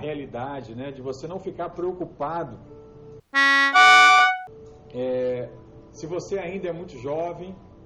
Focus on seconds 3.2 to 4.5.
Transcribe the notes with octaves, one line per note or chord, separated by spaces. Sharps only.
C#4
F#5 D6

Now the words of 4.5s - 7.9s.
é, se você ainda é muito jovem,